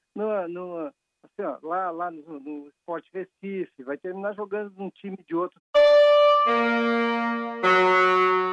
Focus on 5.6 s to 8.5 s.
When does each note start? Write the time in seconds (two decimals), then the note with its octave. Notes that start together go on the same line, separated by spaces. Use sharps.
5.74 D5
6.47 A#3
7.62 F#3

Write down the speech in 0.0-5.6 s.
no, no assim, ó, lá, lá no, no Sport Recife, vai terminar jogando num time de outro